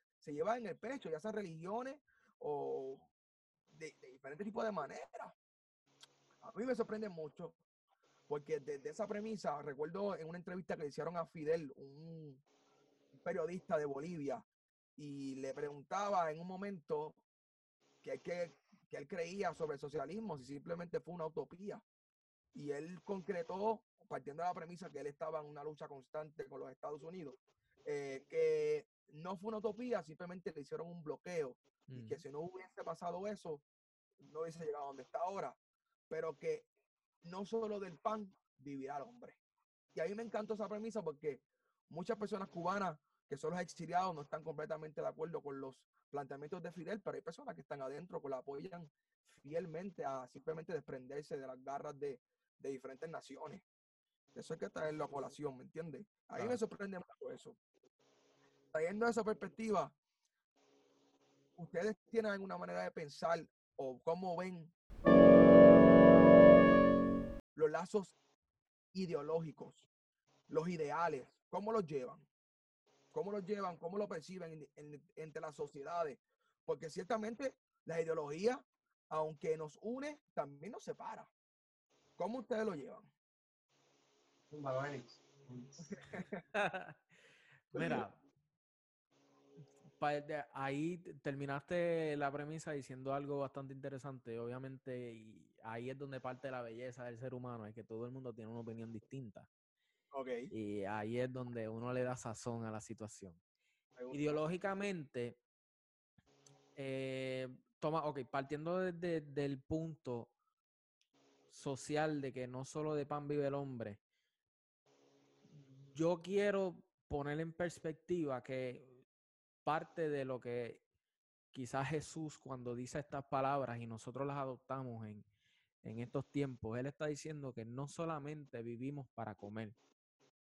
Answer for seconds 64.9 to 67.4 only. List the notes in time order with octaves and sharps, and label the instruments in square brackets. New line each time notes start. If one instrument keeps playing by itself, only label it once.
[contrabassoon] F#1 [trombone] E3 [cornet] C#5 [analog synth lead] D5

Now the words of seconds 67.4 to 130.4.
los lazos ideológicos, los ideales, cómo los llevan? Cómo lo llevan, cómo lo perciben entre las sociedades. Porque ciertamente la ideología, aunque nos une, también nos separa. ¿Cómo ustedes lo llevan? Mira, ahí terminaste la premisa diciendo algo bastante interesante, obviamente, y ahí es donde parte la belleza del ser humano, es que todo el mundo tiene una opinión distinta. Y ahí es donde uno le da sazón a la situación. Ideológicamente, eh, toma, ok, partiendo desde del punto social de que no solo de pan vive el hombre, yo quiero poner en perspectiva que parte de lo que quizás Jesús cuando dice estas palabras y nosotros las adoptamos en, en estos tiempos, Él está diciendo que no solamente vivimos para comer,